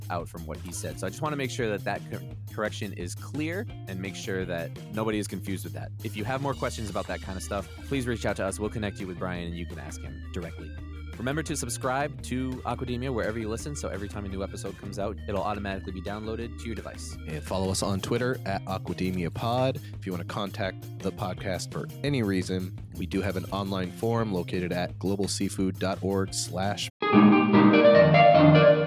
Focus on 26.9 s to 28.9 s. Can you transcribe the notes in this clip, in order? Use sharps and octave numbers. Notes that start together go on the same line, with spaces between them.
G#4
A#2 G#3 D#4 G4
G4
A#2 G#3 D#4 G4 A#4
A#4 D5
D5
F2 D#3 D#5
D5 F5
F2 D#3 D4 D#5
A#4 D5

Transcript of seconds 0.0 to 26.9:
out from what he said. So I just want to make sure that that co- correction is clear and make sure that nobody is confused with that. If you have more questions about that kind of stuff, please reach out to us. We'll connect you with Brian and you can ask him directly. Remember to subscribe to Aquademia wherever you listen, so every time a new episode comes out, it'll automatically be downloaded to your device. And follow us on Twitter at Aquademia Pod. If you want to contact the podcast for any reason, we do have an online forum located at globalseafood.org slash